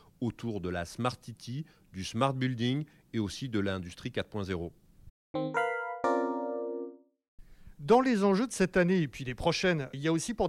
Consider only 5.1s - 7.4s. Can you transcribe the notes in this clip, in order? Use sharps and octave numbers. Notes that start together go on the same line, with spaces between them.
D#3 C4
A#4 B4 F5 B5
C4 C#4 F4 A#4 D5